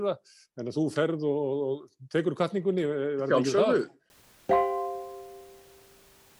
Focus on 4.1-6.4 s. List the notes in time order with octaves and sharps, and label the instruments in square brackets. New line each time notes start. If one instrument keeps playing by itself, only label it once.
[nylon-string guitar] G4 [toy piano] C5 F5 C6